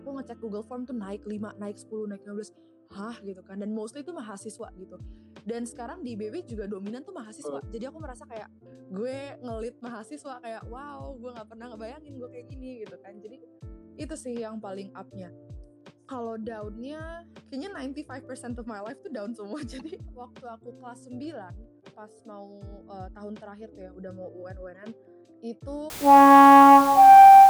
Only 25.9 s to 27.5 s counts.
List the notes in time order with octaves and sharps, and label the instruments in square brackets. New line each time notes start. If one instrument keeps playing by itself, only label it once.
[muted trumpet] C#4
G5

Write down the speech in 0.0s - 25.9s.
aku ngecek Google Form tuh naik 5, naik 10, naik 15 hah gitu kan. Dan mostly itu mahasiswa gitu. Dan sekarang di BB juga dominan tuh mahasiswa. Jadi aku merasa kayak gue ngelit mahasiswa. Kayak wow gue nggak pernah ngebayangin gue kayak gini gitu kan. Jadi itu sih yang paling upnya kalau downnya kayaknya 95% of my life tuh down semua. Jadi waktu aku kelas 9 pas mau uh, tahun terakhir tuh ya udah mau UN UNN itu